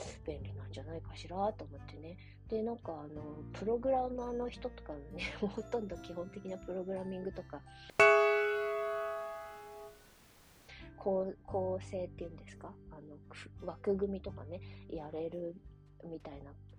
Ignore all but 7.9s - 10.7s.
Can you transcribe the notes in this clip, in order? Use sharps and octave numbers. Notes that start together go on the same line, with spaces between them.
G#4 E5 C#6 F#6 C#7 E7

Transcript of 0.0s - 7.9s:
便利なんじゃないかしらと思ってね。で、なんかあの、プログラマーの人とかのね、 ほとんど基本的なプログラミングとか、